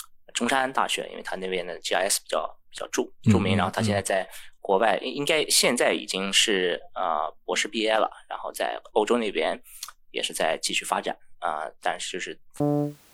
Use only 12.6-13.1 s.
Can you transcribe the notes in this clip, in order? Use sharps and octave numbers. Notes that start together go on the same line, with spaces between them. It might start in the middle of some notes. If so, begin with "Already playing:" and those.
Already playing: D3